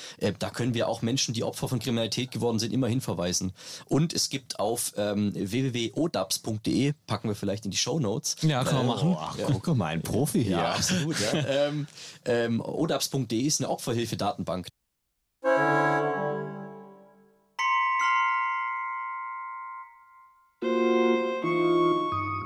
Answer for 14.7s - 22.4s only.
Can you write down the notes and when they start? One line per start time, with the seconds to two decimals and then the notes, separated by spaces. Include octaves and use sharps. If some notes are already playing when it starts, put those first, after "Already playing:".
15.45 C#4 E4 C5 C#5
15.58 D3
16.16 G3
17.59 A#5 C6 B6 C#7
18.00 A#5 C6 F6 C7
20.62 A#3 F4 F#4 C5
21.44 E3 D#4 F4 C#6
22.12 G2 D#6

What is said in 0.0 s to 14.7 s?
Äh, da können wir auch Menschen, die Opfer von Kriminalität geworden sind, immer hinverweisen. Und es gibt auf ähm, www.odaps.de, packen wir vielleicht in die Show Notes, Ja, kann man machen. Ach, guck mal, ein Profi hier. ja, absolut. Ja. ähm, ähm, odaps.de ist eine Opferhilfe-Datenbank.